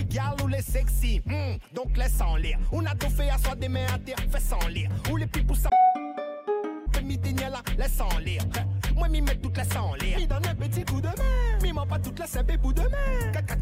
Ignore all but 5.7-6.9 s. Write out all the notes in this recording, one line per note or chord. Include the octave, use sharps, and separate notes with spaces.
F#5
D4
D5
G#4
D#4